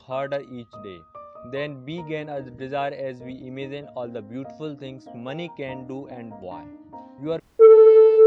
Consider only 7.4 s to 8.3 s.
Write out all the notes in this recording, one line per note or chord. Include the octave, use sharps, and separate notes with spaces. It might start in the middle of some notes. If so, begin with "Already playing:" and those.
A4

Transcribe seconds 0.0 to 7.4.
harder each day. Then we gain a desire as we imagine all the beautiful things money can do and why. Your